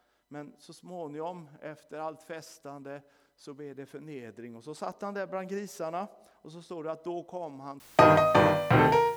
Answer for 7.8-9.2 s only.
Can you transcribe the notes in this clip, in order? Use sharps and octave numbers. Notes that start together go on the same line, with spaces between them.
G1 G2 D#3 D#5
D#5
G1 G2 D#3 D5
D2 C3 D#3
A4
A#4